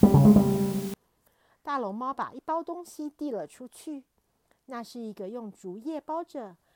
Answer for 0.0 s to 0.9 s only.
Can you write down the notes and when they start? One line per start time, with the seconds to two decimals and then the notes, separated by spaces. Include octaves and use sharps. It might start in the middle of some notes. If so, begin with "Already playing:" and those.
0.03 G3
0.14 C#3
0.25 G#3
0.36 G3